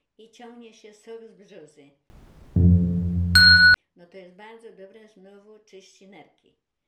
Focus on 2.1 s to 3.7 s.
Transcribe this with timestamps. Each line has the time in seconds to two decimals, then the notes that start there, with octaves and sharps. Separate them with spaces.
2.56 F2
3.35 F#6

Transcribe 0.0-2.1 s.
i ciągnie się sok z brzozy.